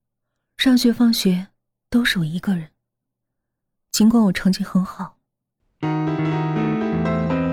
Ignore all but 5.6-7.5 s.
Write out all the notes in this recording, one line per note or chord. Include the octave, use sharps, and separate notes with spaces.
D#3 D#4 F#4
E4 G4
D#3
E4
D#4 F#4
A3 D#4 F#4
E4 G4
E2
C5 E5
C4 B4 D#5